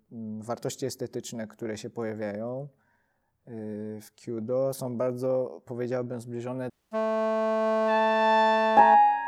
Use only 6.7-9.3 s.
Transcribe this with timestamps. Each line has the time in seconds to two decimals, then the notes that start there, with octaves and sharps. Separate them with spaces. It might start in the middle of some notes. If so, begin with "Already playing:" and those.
6.93 A3
7.88 A5
8.77 G#5 A#5